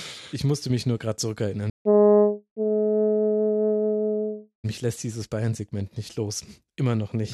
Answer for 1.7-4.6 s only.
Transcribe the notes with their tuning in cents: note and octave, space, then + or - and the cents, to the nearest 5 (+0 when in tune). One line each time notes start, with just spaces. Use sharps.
G#3 +5
G#3 +45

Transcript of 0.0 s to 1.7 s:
Ich musste mich nur gerade zurückerinnern.